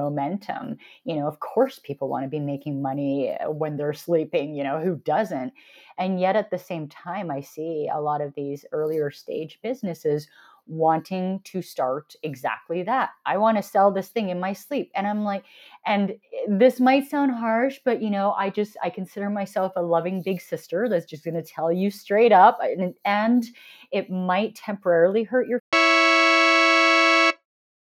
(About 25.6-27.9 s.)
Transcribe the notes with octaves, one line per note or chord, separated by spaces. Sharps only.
E4 C#5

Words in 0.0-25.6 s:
momentum. You know, of course, people want to be making money uh, when they're sleeping, you know, who doesn't? And yet at the same time, I see a lot of these earlier stage businesses wanting to start exactly that. I want to sell this thing in my sleep. And I'm like, and eh, this might sound harsh, but you know, I just, I consider myself a loving big sister that's just going to tell you straight up. And, and it might temporarily hurt your